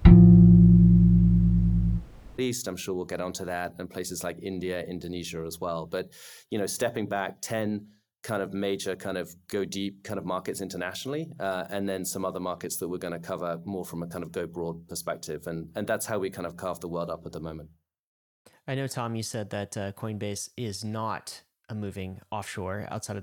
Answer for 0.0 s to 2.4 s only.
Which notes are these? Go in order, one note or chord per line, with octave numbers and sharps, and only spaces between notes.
A1 F3